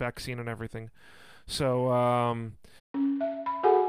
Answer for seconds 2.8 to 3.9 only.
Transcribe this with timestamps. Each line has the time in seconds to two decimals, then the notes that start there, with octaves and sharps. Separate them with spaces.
2.94 C#4
3.21 E5
3.46 B5
3.63 F#4 G#4 A4 F#5 G#5